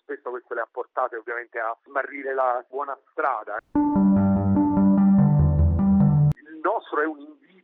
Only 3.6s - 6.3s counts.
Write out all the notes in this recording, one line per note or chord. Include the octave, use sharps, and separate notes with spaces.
D4
G3
G2
G2
D4
G3
G3
D3
E2
E2
G3
D3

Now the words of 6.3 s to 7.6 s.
Il nostro è un invito